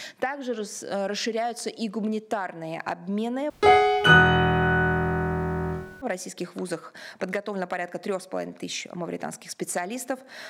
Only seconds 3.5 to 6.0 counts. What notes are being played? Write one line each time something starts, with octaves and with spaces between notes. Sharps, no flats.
G#4 F#5
E1 D#6 F#6 F#7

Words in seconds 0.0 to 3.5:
Также расширяются и гуманитарные обмены.